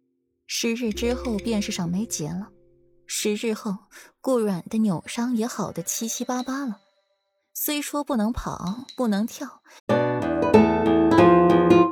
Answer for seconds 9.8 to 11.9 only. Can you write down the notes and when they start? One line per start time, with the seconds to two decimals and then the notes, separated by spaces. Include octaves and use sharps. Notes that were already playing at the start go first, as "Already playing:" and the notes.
9.89 B2 D4 D5
10.22 E2
10.42 B4
10.53 E2 A3 A4
10.86 E2
11.11 E4
11.18 E2 F3 F4
11.50 E2
11.70 F4